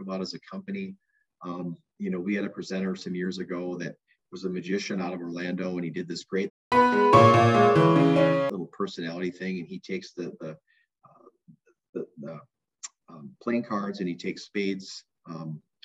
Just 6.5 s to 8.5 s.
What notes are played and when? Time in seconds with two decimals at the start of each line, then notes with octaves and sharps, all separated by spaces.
6.72 B3 B4 B5
6.92 G#3
7.13 A#2 C#5 C#6
7.34 A#2
7.55 G#3
7.75 E3
7.96 C#3
8.16 C#4